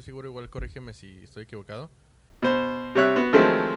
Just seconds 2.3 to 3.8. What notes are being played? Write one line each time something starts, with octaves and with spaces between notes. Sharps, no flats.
B2 C5
C3 G3 C#5 E5 F#6
B3 F#4
D#3 F3 F#3 G#3 A3 C4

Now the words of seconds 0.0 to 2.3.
seguro, igual corrígeme si estoy equivocado.